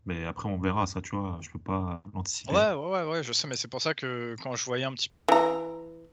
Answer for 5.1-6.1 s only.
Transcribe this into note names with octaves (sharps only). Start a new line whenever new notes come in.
E3 A#5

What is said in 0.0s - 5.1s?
Mais après, on verra ça, tu vois, je peux pas l'anticiper. Ouais, ouais, ouais, je sais, mais c'est pour ça que quand je voyais un petit